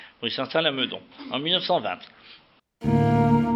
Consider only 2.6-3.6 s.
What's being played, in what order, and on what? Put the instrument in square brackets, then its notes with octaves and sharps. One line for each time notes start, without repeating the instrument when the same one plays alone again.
[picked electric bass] D2 A2 [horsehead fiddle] A#3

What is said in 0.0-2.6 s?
Ils s'installent à Meudon, en 1920.